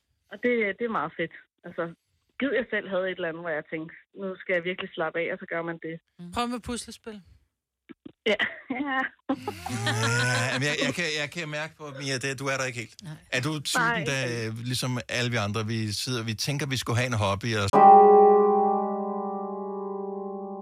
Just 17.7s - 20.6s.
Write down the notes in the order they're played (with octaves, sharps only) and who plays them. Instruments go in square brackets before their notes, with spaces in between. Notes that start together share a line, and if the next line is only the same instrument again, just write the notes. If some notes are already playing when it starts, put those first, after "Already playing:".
[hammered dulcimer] G3 G#3 F#4 G4